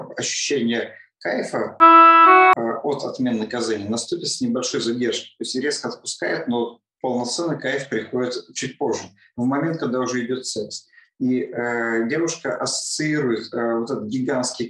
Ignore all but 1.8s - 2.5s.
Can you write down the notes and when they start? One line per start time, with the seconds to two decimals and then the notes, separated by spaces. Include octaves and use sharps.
1.81 E4
2.27 F#4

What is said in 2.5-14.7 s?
э, от отмены наказания наступит с небольшой задержкой. То есть резко отпускает, но полноценный кайф приходит чуть позже, в момент, когда уже идет секс. И э, девушка ассоциирует э, вот этот гигантский